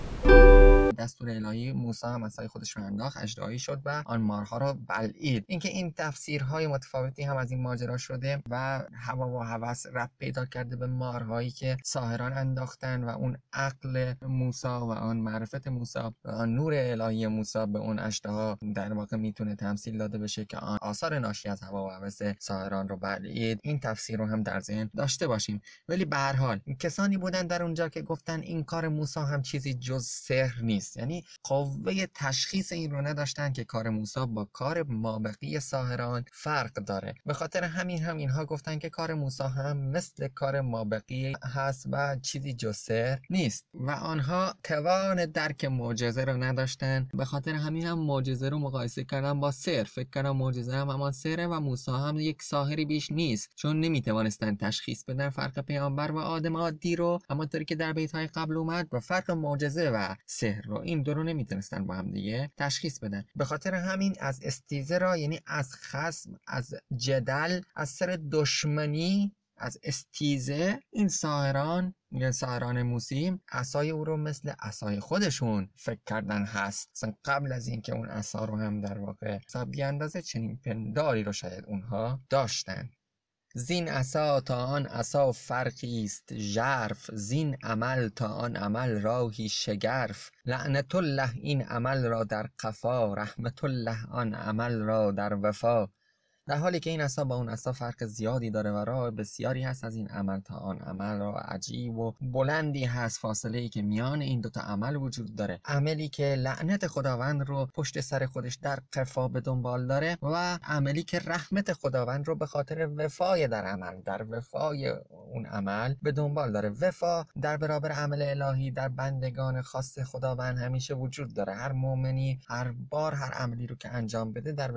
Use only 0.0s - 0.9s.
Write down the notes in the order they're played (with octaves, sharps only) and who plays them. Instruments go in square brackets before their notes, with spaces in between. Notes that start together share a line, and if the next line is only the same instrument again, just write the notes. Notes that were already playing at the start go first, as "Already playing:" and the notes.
[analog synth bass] D#1 [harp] D4 G4 [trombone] B4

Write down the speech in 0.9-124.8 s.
دستور الهی موسی هم عصای خودش رو انداخت. اژدهایی شد و آن مارها رو بلعید. اینکه این تفسیرهای متفاوتی هم از این ماجرا شده و هوا و هوس رب پیدا کرده به مارهایی که ساهران انداختن و اون عقل موسا و آن معرفت موسا و آن نور الهی موسا به اون اشتها در واقع می‌تونه تمثیل داده بشه که آن آثار ناشی از هوا و هوس ساهران رو بلعید. این تفسیر رو هم در ذهن داشته باشیم. ولی به هر حال کسانی بودن در اونجا که گفتن این کار موسا هم چیزی جز سحر نیست. یعنی قوه تشخیص این رو نداشتن که کار موسا با کار مابقی ساهران فرق داره. به خاطر همین هم اینها گفتن که کار موسی هم مثل کار مابقی هست و چیزی جسر نیست. و آنها توان درک معجزه رو نداشتن به خاطر همین هم معجزه رو مقایسه کردن با سر فکر کردن معجزه هم همان سره و موسی هم یک ساهری بیش نیست. چون نمی‌توانستن تشخیص بدن فرق پیامبر و آدم عادی رو. همانطوری که در بیت های قبل اومد و فرق معجزه و سحر رو. این دو رو نمی‌تونستن با هم دیگه تشخیص بدن. به خاطر همین از استیزه را یعنی از خسم از جدل از سر دشمنی از استیزه. این ساهران میگن ساهران موسی عصای او رو مثل عصای خودشون فکر کردن هست. مثلا قبل از اینکه اون عصا رو هم در واقع اندازه چنین پنداری رو شاید اونها داشتن. زین عصا تا آن عصا فرقی است ژرف. زین عمل تا آن عمل راهی شگرف. لعنت الله این عمل را در قفا رحمت الله آن عمل را در وفا. در حالی که این اصلا با اون اصلا فرق زیادی داره و راه بسیاری هست از این عمل تا آن عمل را عجیب و بلندی هست. فاصله ای که میان این دوتا عمل وجود داره. عملی که لعنت خداوند رو پشت سر خودش در قفا به دنبال داره و عملی که رحمت خداوند رو به خاطر وفای در عمل در وفای اون عمل به دنبال داره. وفا در برابر عمل الهی در بندگان خاص خداوند همیشه وجود داره. هر مؤمنی هر بار هر عملی رو که انجام بده در